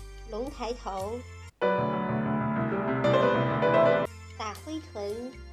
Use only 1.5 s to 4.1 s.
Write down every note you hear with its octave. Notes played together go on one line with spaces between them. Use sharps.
F#3 B4 D5
D2
F#3
D2
D2
D2
C2
G3
C3
C2 D5
C5
C2 B4 D5
C2
D2
B4 D5
E3
C5 E5
C3 B4 D5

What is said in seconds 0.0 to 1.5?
龙抬头，